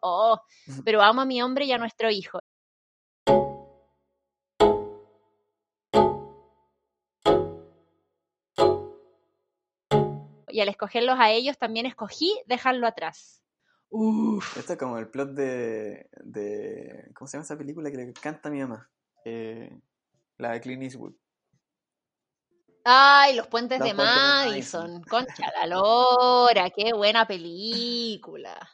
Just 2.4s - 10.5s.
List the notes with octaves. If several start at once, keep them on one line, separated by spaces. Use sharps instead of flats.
C#2 B2 A3 C#4
G#2 G#3 B3 E4 A4
C#2 B2 A3 D4 G#4
F#2 E3 B3 E4 G#4
F#3 B3 E4 G#4 D5
D2 D3 G#3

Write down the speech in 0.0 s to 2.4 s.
Oh, pero amo a mi hombre y a nuestro hijo.